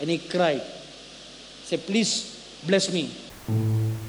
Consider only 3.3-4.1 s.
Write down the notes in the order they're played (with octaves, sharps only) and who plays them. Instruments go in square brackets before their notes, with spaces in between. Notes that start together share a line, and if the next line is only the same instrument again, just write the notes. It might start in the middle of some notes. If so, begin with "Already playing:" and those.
[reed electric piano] A2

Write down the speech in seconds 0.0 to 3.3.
And he cried. Said, Please bless me.